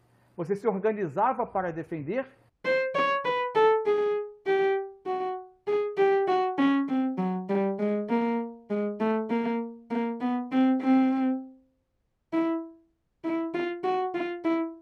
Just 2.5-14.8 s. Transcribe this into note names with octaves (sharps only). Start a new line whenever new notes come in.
C5
C#5
B4
A4
G#4
G4
F#4
G#4
G4
F#4
C#4
C4
F#3
G3
G#3
A#3
G#3
A3
A#3
A#3
B3
C4
C4
E4
E4
F4
F#4
F4
E4